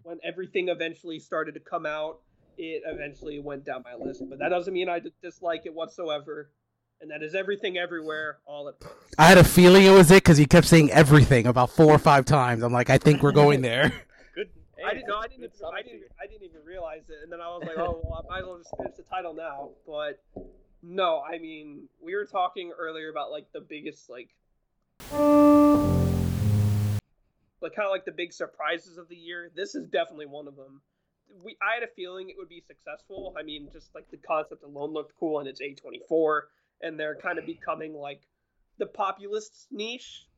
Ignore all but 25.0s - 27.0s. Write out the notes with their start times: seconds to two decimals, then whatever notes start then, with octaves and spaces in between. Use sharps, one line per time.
25.15 D4
25.81 F1
26.35 G#2